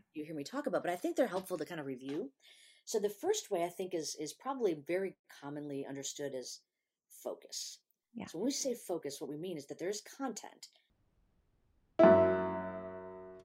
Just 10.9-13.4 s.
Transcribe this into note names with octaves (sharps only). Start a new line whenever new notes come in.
F#2 E4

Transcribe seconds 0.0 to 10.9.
you hear me talk about, but I think they're helpful to kind of review. So the first way I think is is probably very commonly understood as focus. Yeah. So when we say focus, what we mean is that there's content